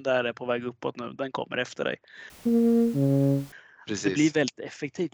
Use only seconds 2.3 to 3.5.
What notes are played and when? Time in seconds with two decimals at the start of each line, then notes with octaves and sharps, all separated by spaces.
2.46 A#3
2.95 C#3